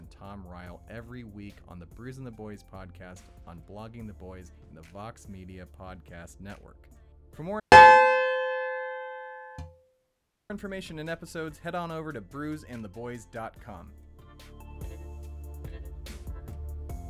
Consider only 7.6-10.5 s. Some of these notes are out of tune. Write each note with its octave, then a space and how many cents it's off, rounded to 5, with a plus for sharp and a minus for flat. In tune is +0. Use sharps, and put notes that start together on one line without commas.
C5 -25 A5 -35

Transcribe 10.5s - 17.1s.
information and episodes, head on over to brewsandtheboys.com.